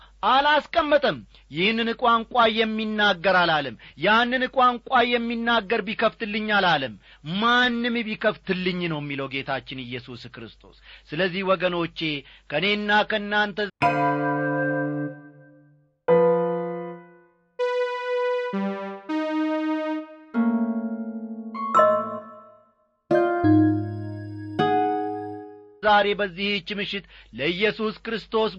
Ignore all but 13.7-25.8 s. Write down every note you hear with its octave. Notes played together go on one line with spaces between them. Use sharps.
D3 C5 F5 B5 D#7
F3 B4
B4
G3
D#4
A3 A#3 C#4
C6 C#6
A2 D#5 C6 E6
F4 D5 D#5 G6
G#2 D#4 G#6
G#4 F#5